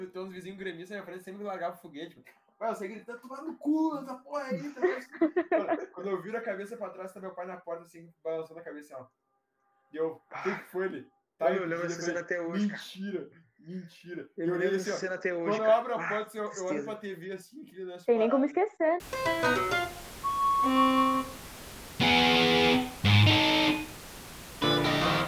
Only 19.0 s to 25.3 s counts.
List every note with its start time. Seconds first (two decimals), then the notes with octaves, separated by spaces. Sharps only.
19.13 C5
19.26 E4
19.43 B3 D#4 A#5
19.55 F#3
19.71 F4 F5
20.24 C#6
20.64 C4
22.01 B3 G#4
23.05 G#2
23.26 D#4 A4
24.62 A#1 A#2 D3 B4 D5
24.84 A#1 E4 G4 D#5
25.01 F2 D#3 C5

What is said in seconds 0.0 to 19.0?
Meu, tem uns vizinhos gremistas na minha frente sempre largavam foguete, mano. Mas eu sei gritando, tomar no cu, essa porra aí. tá Quando eu viro a cabeça pra trás, tá meu pai na porta, assim, balançando a cabeça, ó. E eu, o que que foi ele? Tá eu lembro dessa eu cena até hoje, cara. Mentira, mentira. Eu Eu olhei lembro assim, dessa ó. cena até hoje. Quando eu cara. abro a porta, assim, eu, eu olho pra TV assim, lance Tem nem como esquecer,